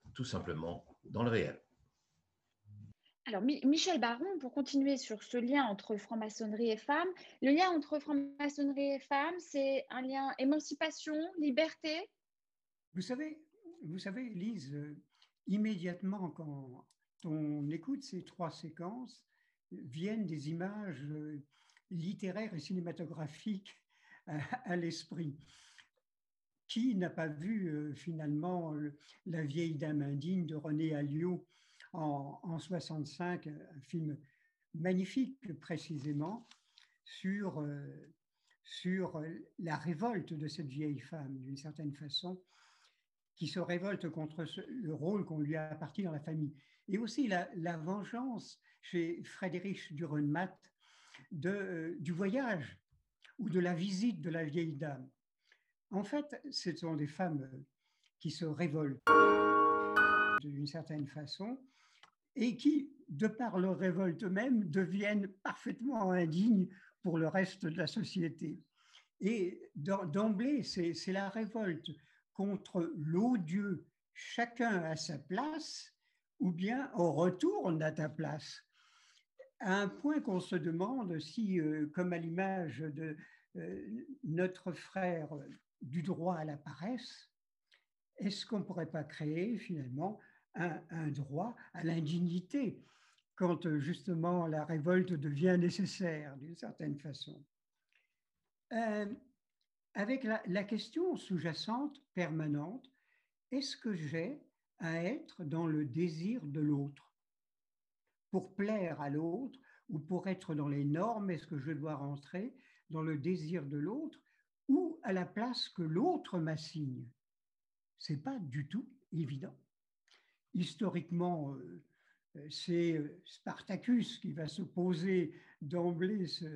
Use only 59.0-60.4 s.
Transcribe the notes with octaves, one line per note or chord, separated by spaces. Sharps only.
G#3 D#4 A#4 C#6 F6
D#6 F#6